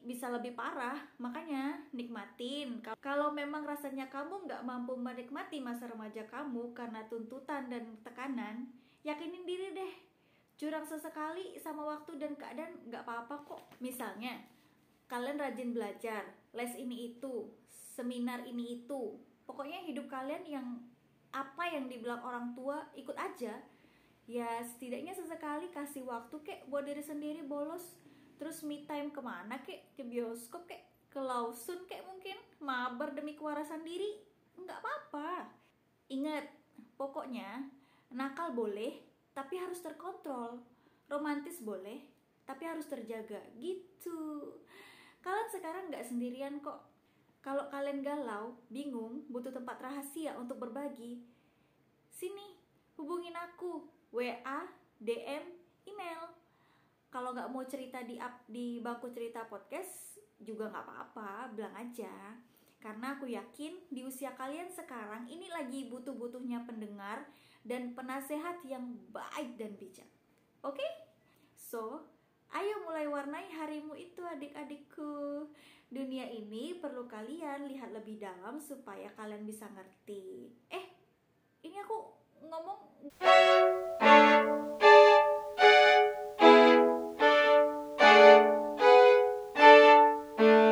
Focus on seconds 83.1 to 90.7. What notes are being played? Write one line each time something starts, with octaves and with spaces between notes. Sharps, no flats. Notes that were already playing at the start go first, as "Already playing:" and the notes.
F#4 C#5 E5
A3 D4 A4 C#5
G#4 D5 A5
G#4 D5 F#5
B3 E4 G#4
D4 A4 D5
A3 D4 G#4 D5 F#5
G#4 B4 F#5
D4 A4 D5 A5
A3 D4